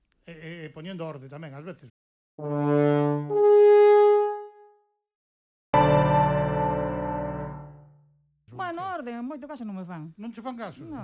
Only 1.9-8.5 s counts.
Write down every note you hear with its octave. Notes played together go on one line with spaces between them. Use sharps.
D3
G#4
B1 D3 C5 D5 A5 B5